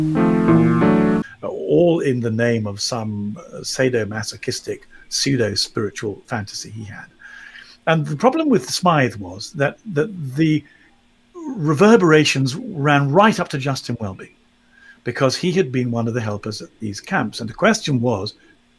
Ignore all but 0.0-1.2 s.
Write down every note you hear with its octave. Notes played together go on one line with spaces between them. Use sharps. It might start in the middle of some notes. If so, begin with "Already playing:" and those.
Already playing: D#3 D#4
F3 A3 C4
A#2 E3 E4
F#3 A3 D4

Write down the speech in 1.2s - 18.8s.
all in the name of some uh, sadomasochistic pseudo spiritual fantasy he had. And the problem with Smythe was that, that the reverberations ran right up to Justin Welby because he had been one of the helpers at these camps. And the question was,